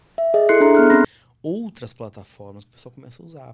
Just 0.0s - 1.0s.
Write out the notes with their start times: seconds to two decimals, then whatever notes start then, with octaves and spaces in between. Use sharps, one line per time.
0.18 E5
0.34 G#4 D#5 E5
0.49 E4 A4 C6 F#6 C7 C#7
0.60 D4 G#4 E5 A#5 F#6
0.75 B3 F6 F#6
0.90 C4 C#4 B5 C6 F#6 A#6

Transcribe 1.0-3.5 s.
outras plataformas que o pessoal começa a usar.